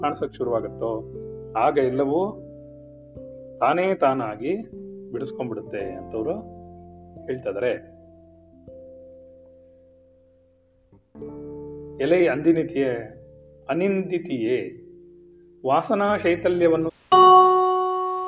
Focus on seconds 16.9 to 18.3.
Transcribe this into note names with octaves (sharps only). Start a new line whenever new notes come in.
F#4